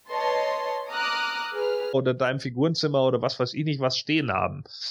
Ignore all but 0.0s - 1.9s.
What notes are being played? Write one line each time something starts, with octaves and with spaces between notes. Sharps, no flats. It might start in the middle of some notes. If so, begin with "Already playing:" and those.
B4 C#5 D#5 A5 C6
A#5 D6 D#6 F6 F#6
G#4 B4 F6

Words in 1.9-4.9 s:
oder deinem Figurenzimmer oder was weiß ich nicht was stehen haben?